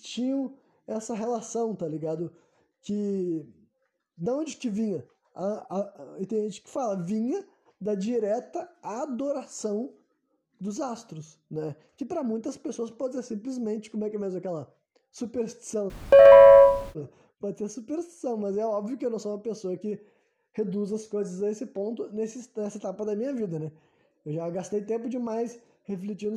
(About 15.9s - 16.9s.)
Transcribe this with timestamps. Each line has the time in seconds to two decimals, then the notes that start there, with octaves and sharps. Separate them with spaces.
16.12 C#5
16.19 E5
16.25 C#5
16.32 B5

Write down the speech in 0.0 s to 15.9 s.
tinham essa relação, tá ligado? Que. De onde que vinha? A, a, e tem gente que fala, vinha da direta adoração dos astros, né? Que para muitas pessoas pode ser simplesmente, como é que é mesmo aquela superstição,